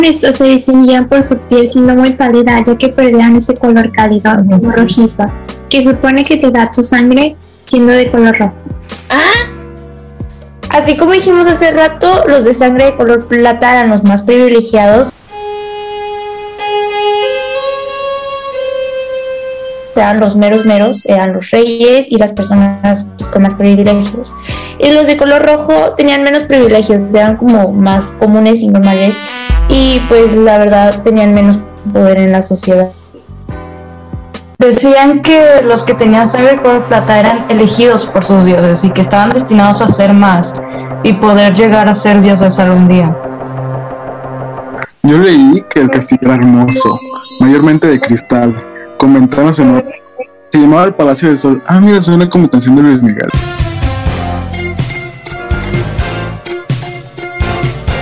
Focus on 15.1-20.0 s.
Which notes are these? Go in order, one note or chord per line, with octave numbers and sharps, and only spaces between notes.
G#4
G#4
G#4
C5
C#5
C#5
C5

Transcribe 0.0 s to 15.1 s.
esto, se distinguían por su piel siendo muy pálida, ya que perdían ese color cálido como rojizo, que supone que te da tu sangre siendo de color rojo. Así como dijimos hace rato, los de sangre de color plata eran los más privilegiados,